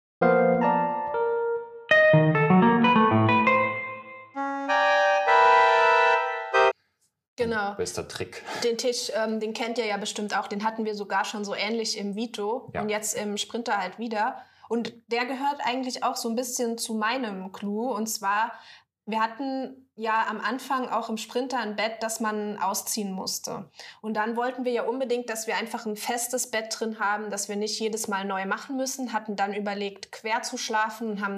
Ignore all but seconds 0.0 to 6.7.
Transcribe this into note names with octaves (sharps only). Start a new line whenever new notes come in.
F3 A#3 B3 C5 F5
D5 A5 A#5
A#4
D#5
D#3
A4
F#3
A#3
B4
A3
A2
B4
C5
C#4
D5 G5 G#5 A#5
A#4 B4 E5 G5 A5 B5
G4 A#4 C5 E5 D#6 G6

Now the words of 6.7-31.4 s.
Genau. bester Trick. Den Tisch, ähm, den kennt ihr ja bestimmt auch. Den hatten wir sogar schon so ähnlich im Vito Ja. und jetzt im Sprinter halt wieder. Und der gehört eigentlich auch so ein bisschen zu meinem Clou. Und zwar, wir hatten ja am Anfang auch im Sprinter ein Bett, das man ausziehen musste. Und dann wollten wir ja unbedingt, dass wir einfach ein festes Bett drin haben, dass wir nicht jedes Mal neu machen müssen, hatten dann überlegt, quer zu schlafen und haben